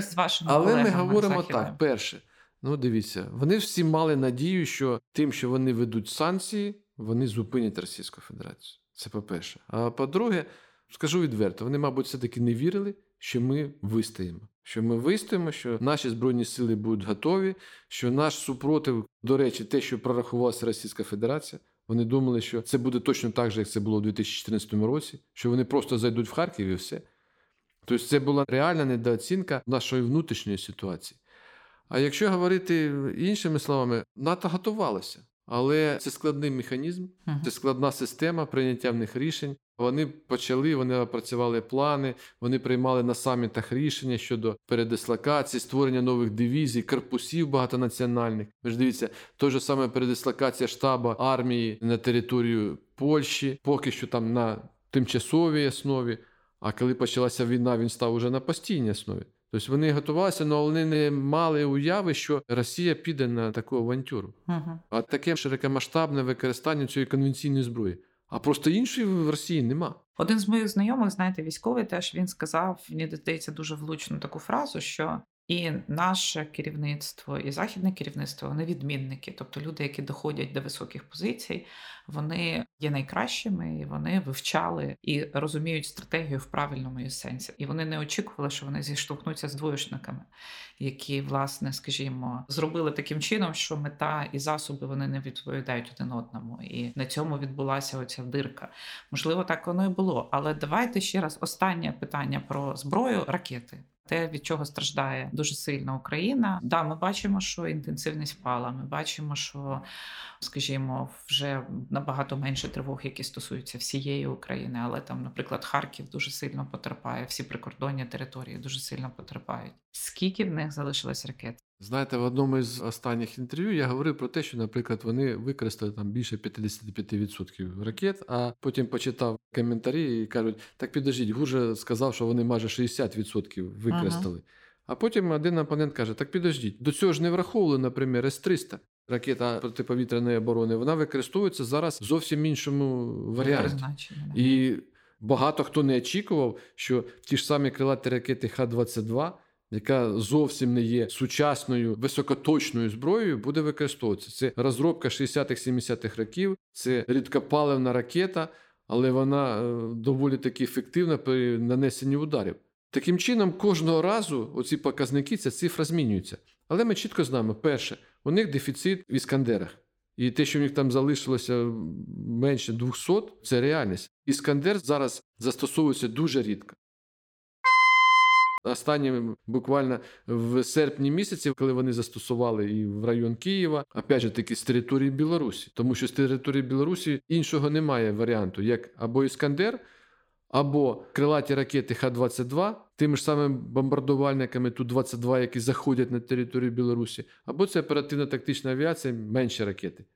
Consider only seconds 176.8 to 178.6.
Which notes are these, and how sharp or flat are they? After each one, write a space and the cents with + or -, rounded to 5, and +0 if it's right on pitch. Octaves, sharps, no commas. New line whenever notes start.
C6 -25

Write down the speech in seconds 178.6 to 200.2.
Останнім буквально в серпні місяці, коли вони застосували і в район Києва, опять же таки з території Білорусі, тому що з території Білорусі іншого немає варіанту, як або Іскандер, або крилаті ракети Х-22, тими ж самими бомбардувальниками Ту-22, які заходять на територію Білорусі, або це оперативно-тактична авіація, менші ракети,